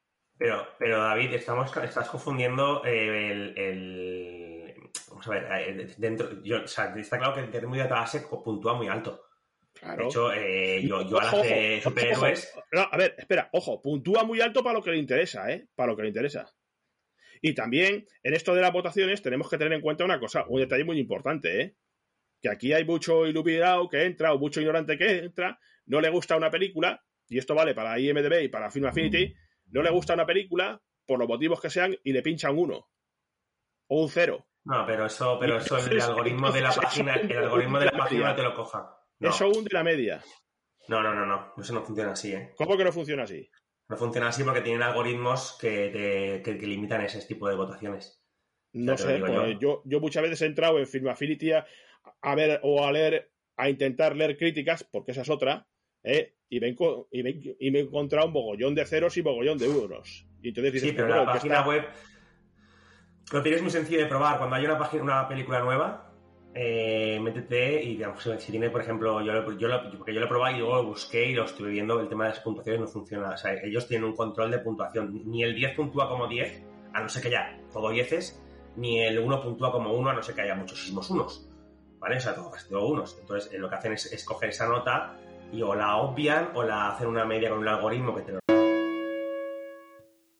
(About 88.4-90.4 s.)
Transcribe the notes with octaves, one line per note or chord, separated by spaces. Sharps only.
E4 C#5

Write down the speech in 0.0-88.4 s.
Pero, pero David, estamos, estás confundiendo eh, el, el- Vamos a ver, eh, dentro. Yo, o sea, está claro que el muy de base puntúa muy alto. De hecho, eh, yo, yo a las de superhéroes. a ver, espera, ojo, puntúa muy alto para lo que le interesa, ¿eh? Para lo que le interesa. Y también, en esto de las votaciones, tenemos que tener en cuenta una cosa, un detalle muy importante, ¿eh? Que aquí hay mucho iluminado que entra o mucho ignorante que entra, no le gusta una película, y esto vale para IMDB y para Film Affinity, no le gusta una película por los motivos que sean y le pinchan uno o un cero. No, pero eso, pero eso el algoritmo de la página, el algoritmo de la página te lo coja. Eso hunde la media. No, no, no, no. Eso no funciona así, ¿eh? ¿Cómo que no funciona así? No funciona así porque tienen algoritmos que, te, que, limitan ese tipo de votaciones. No sé, pues yo. yo. muchas veces he entrado en Film Affinity a, ver o a leer, a intentar leer críticas, porque esa es otra, ¿eh? y, me, y, me, y me he encontrado un bogollón de ceros y bogollón de euros. Y entonces dices, sí, pero la página web lo tienes muy sencillo de probar. Cuando hay una, página, una película nueva, eh, métete y digamos, si tiene, por ejemplo, yo, yo, lo, porque yo lo probé y luego lo busqué y lo estuve viendo, el tema de las puntuaciones no funciona. O sea, ellos tienen un control de puntuación. Ni el 10 puntúa como 10, a no ser que ya todo 10 es, ni el 1 puntúa como 1, a no ser que haya muchísimos unos. ¿Vale? O sea, todo, todo unos. Entonces, eh, lo que hacen es escoger esa nota y o la obvian o la hacen una media con un algoritmo que te lo